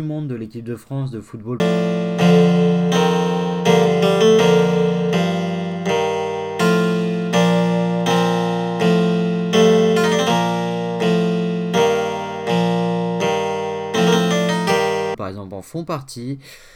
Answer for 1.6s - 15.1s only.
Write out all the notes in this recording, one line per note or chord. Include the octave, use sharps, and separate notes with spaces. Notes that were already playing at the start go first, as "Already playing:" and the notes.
Already playing: A2 F3 D4
F2 D3 F3
F2 D#3 C4
G2 D3 F3 A#3
G3
A3
F2 D3 F3 A#3
G2 F3
G2 D#3
A2 F3 F4
A#2 F3 D4
A#2 F3 C4
A2 F3
G2 F3 A3
F4
D#4
D4
C4
A#2 F3 A#3
A2 F3
G2 D#3 A#3
A#2 F3
G2 D#3
A2 F3 C4
A#3
C4
D4
D#4
G2 D#3 G4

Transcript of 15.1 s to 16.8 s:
par exemple en font partie.